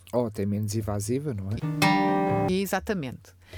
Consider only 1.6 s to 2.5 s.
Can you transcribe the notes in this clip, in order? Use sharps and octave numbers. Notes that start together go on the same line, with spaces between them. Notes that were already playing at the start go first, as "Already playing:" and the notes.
D#3 D4
F3 G3 D5 A#5
A3 C4
D2 A2